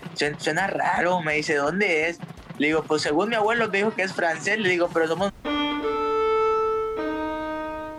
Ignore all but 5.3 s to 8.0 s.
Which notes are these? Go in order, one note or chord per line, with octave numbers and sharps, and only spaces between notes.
D4
A4
D#4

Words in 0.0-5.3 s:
Suena, raro, me dice, ¿dónde es? Le digo, pues según mi abuelo me dijo que es francés, le digo, pero somos